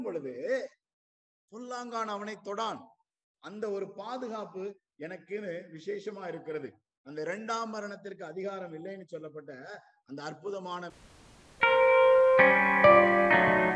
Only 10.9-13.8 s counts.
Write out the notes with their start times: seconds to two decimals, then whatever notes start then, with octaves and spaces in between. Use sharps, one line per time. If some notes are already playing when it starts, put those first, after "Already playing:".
11.63 A#4 C5
12.39 G3 C#4
12.84 F4 D5
13.31 F#3 A3 D#4